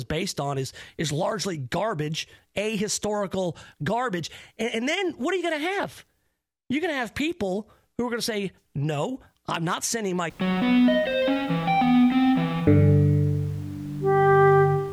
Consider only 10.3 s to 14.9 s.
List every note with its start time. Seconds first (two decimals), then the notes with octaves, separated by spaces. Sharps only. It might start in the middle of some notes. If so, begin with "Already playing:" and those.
10.41 F#3
10.62 B3
10.88 D#5
11.07 C5
11.28 C#4
11.50 E3
11.67 G5
11.81 B3
12.12 C4
12.37 E3
12.67 G2 D3
14.02 G4